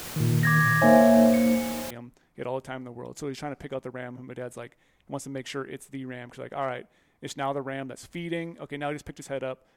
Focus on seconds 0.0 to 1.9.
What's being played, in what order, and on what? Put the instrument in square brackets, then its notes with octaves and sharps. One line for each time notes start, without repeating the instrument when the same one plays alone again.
[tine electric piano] A#2 D#3
[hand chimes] D6 G#6 A#6
[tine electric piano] A#3 D#4 C5 [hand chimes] C#5 E5 G#5
[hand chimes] C#7